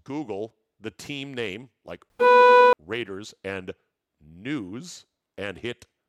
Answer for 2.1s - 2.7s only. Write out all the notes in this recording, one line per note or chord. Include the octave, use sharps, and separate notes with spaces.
B4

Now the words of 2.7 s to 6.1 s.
Raiders and news and hit